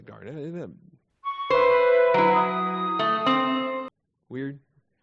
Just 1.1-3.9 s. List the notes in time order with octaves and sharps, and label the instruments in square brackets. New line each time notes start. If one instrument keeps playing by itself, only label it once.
[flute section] C#6
[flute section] B4 E5 [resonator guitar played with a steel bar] C5
[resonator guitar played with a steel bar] F#3 E4
[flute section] D#6
[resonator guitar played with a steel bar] A3
C4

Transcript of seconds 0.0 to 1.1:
gardener. Isn't that